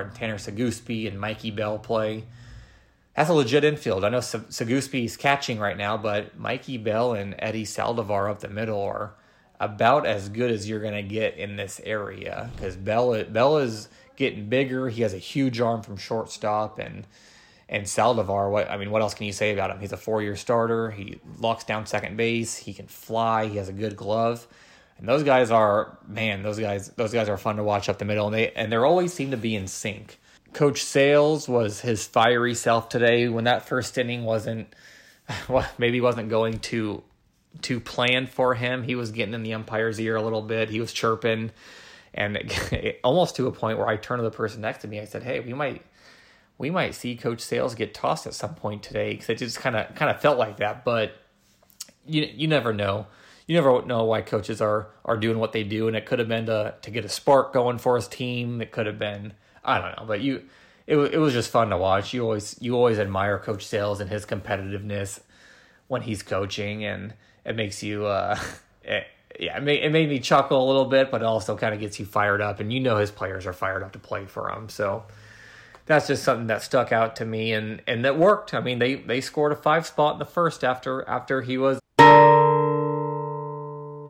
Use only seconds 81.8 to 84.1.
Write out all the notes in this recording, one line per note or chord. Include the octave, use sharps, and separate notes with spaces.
D3 A#4